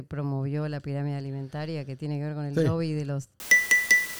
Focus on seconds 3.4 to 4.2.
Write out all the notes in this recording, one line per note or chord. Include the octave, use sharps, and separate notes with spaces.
B6
B6
B6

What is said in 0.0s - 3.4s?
promovió la pirámide alimentaria que tiene que ver con el Sí. lobby de los,